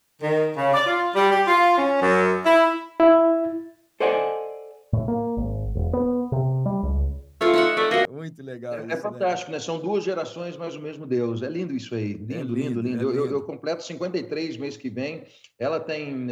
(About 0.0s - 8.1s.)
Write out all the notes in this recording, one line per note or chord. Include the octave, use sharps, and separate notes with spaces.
D#3
C#3
D5
F4
G3
G4
F4
C#4
F#2
E4
E4
A4 C5 D5 D#5 F#5 G#5
A2
A#3
G#1
E1
B3
C3
G3
C#2
A3 F4 C#5
D#4 E5 F#5
A3 D5
A#3 F#4 D#5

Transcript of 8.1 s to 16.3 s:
Muito legal. É, isso, é fantástico, né? né? São duas gerações, mas o mesmo Deus. É lindo isso aí. Lindo, é lindo, lindo, lindo. É lindo. Eu, eu, completo 53 mês que vem. Ela tem.